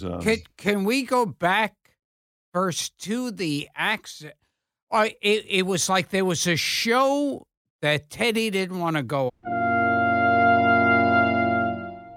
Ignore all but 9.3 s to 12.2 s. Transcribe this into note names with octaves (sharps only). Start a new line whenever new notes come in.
F#2 A#2 E4 F5